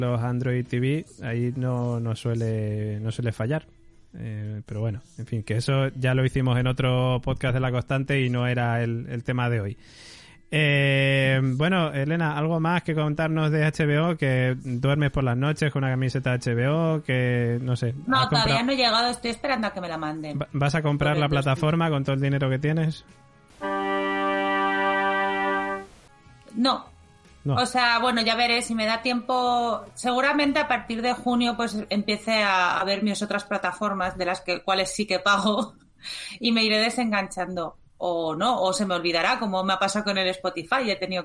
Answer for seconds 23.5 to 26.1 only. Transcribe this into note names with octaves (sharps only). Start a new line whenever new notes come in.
G3 D4 G4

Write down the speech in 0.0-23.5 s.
los Android TV ahí no, no suele, no suele fallar. Eh, pero bueno, en fin, que eso ya lo hicimos en otro podcast de La Constante y no era el, el tema de hoy. Eh, bueno, Elena, algo más que contarnos de HBO, que duermes por las noches con una camiseta HBO, que no sé. No, ¿has todavía comprado- no he llegado, estoy esperando a que me la manden. va- ¿Vas a comprar la Correcto, plataforma con todo el dinero que tienes?